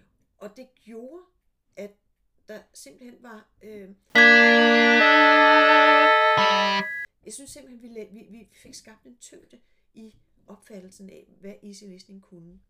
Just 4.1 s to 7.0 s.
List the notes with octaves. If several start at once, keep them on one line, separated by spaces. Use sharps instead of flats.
A#3 D4 G#6 B6
A4 D#5
G3